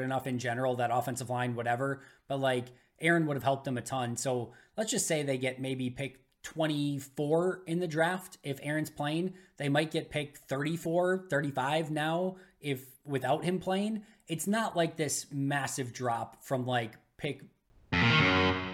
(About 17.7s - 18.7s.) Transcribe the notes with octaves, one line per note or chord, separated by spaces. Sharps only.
F2
A#2
D#3
F#2